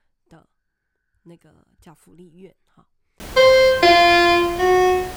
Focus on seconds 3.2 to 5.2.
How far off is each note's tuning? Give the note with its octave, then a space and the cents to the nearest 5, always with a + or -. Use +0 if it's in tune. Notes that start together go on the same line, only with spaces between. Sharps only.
C5 +0
F4 -15
F#4 -15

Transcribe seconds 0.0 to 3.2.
的那个叫福利院哈。